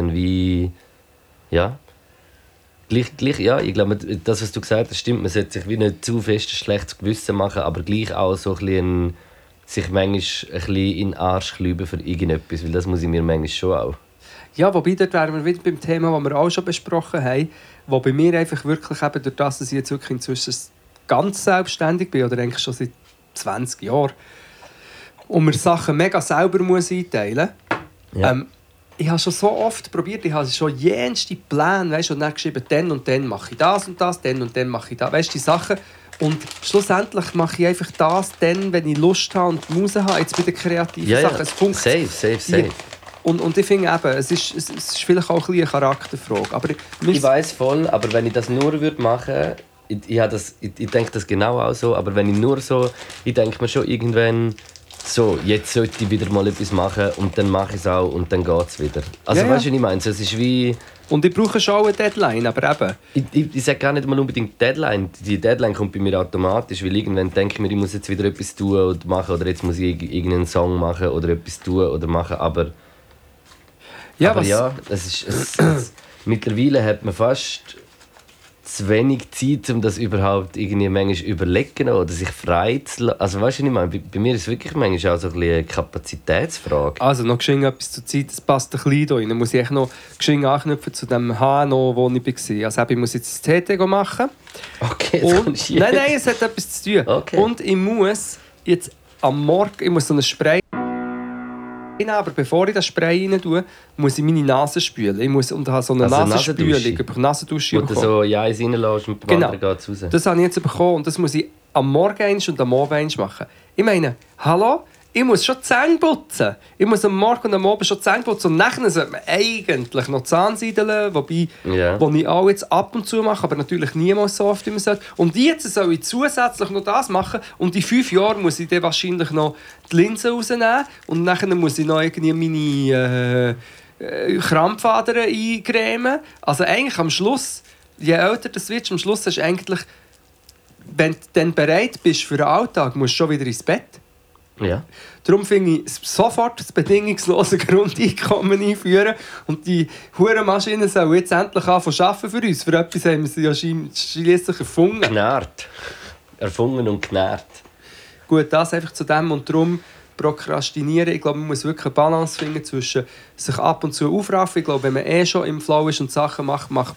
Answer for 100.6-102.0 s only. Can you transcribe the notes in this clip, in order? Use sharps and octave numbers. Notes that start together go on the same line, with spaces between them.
B1 B2 B3 F#4